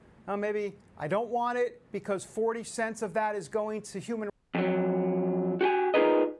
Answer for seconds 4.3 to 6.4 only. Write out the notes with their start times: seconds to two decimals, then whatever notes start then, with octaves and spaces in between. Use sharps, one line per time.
4.55 F2 F#3
5.61 F#4 G4 G5 G#5
5.94 D#4 F4 G#4 A#4 B4 D#5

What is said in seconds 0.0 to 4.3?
oh, maybe I don't want it because 40 cents of that is going to human